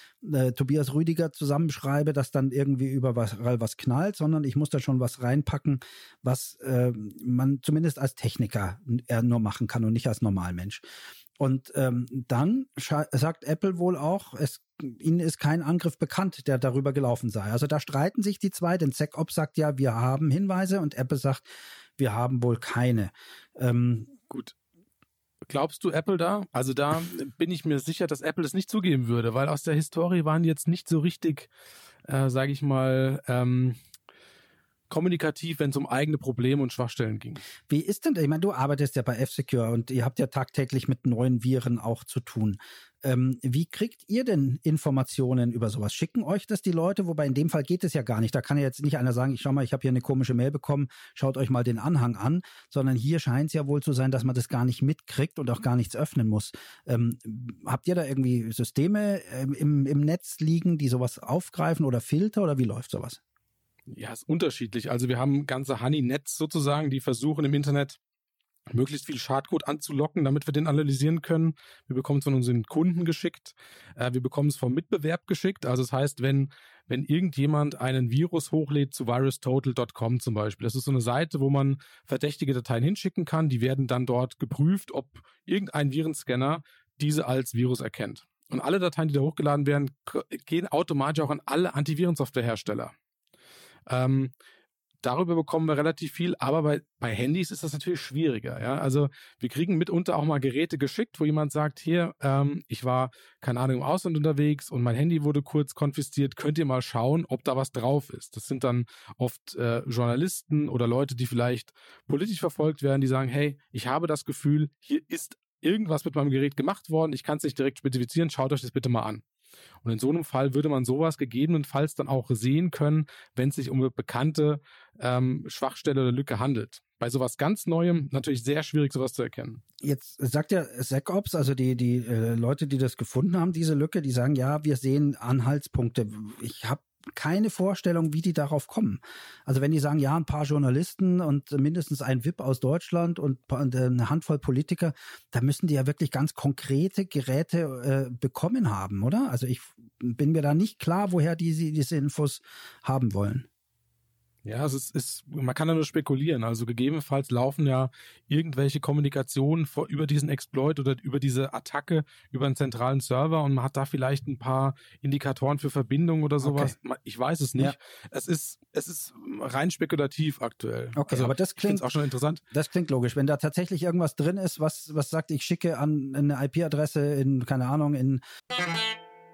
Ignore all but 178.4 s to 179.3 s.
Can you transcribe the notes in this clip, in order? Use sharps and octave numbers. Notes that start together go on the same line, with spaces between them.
B3
F3
E3
A3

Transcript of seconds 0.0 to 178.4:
äh, Tobias Rüdiger zusammenschreibe, dass dann irgendwie über was, was knallt, sondern ich muss da schon was reinpacken, was äh, man zumindest als Techniker eher nur machen kann und nicht als Normalmensch. Und ähm, dann sagt Apple wohl auch, es ihnen ist kein Angriff bekannt, der darüber gelaufen sei. Also da streiten sich die zwei, denn SecOps sagt ja, wir haben Hinweise und Apple sagt, wir haben wohl keine. Ähm, Gut. Glaubst du Apple da? Also da bin ich mir sicher, dass Apple es nicht zugeben würde, weil aus der Historie waren jetzt nicht so richtig, äh, sage ich mal, ähm, kommunikativ, wenn es um eigene Probleme und Schwachstellen ging. Wie ist denn, ich meine, du arbeitest ja bei F-Secure und ihr habt ja tagtäglich mit neuen Viren auch zu tun. Ähm, wie kriegt ihr denn Informationen über sowas? Schicken euch das die Leute? Wobei in dem Fall geht es ja gar nicht. Da kann ja jetzt nicht einer sagen, ich schau mal, ich habe hier eine komische Mail bekommen, schaut euch mal den Anhang an, sondern hier scheint es ja wohl zu sein, dass man das gar nicht mitkriegt und auch gar nichts öffnen muss. Ähm, habt ihr da irgendwie Systeme ähm, im, im Netz liegen, die sowas aufgreifen oder Filter oder wie läuft sowas? Ja, ist unterschiedlich. Also wir haben ganze Honey-Netz sozusagen, die versuchen im Internet möglichst viel Schadcode anzulocken, damit wir den analysieren können. Wir bekommen es von unseren Kunden geschickt. Äh, wir bekommen es vom Mitbewerb geschickt. Also das heißt, wenn, wenn irgendjemand einen Virus hochlädt zu virustotal.com zum Beispiel, das ist so eine Seite, wo man verdächtige Dateien hinschicken kann, die werden dann dort geprüft, ob irgendein Virenscanner diese als Virus erkennt. Und alle Dateien, die da hochgeladen werden, gehen automatisch auch an alle Antivirensoftwarehersteller. Ähm, darüber bekommen wir relativ viel, aber bei, bei Handys ist das natürlich schwieriger. Ja? Also wir kriegen mitunter auch mal Geräte geschickt, wo jemand sagt, hier, ähm, ich war, keine Ahnung, im Ausland unterwegs und mein Handy wurde kurz konfisziert, könnt ihr mal schauen, ob da was drauf ist. Das sind dann oft äh, Journalisten oder Leute, die vielleicht politisch verfolgt werden, die sagen, hey, ich habe das Gefühl, hier ist irgendwas mit meinem Gerät gemacht worden, ich kann es nicht direkt spezifizieren, schaut euch das bitte mal an. Und in so einem Fall würde man sowas gegebenenfalls dann auch sehen können, wenn es sich um eine bekannte ähm, Schwachstelle oder Lücke handelt. Bei sowas ganz Neuem natürlich sehr schwierig, sowas zu erkennen. Jetzt sagt ja SecOps, also die die äh, Leute, die das gefunden haben, diese Lücke, die sagen, ja, wir sehen Anhaltspunkte. Ich habe keine Vorstellung, wie die darauf kommen. Also wenn die sagen, ja, ein paar Journalisten und mindestens ein VIP aus Deutschland und eine Handvoll Politiker, da müssen die ja wirklich ganz konkrete Geräte äh, bekommen haben, oder? Also ich bin mir da nicht klar, woher die diese Infos haben wollen. Ja, es ist, ist, man kann da nur spekulieren. Also gegebenenfalls laufen ja irgendwelche Kommunikationen vor, über diesen Exploit oder über diese Attacke über einen zentralen Server und man hat da vielleicht ein paar Indikatoren für Verbindungen oder sowas. Okay. Ich weiß es nicht. Ja. Es ist, es ist rein spekulativ aktuell. Okay, also, aber das klingt auch schon interessant. Das klingt logisch. Wenn da tatsächlich irgendwas drin ist, was, was sagt, ich schicke an eine IP-Adresse in, keine Ahnung, in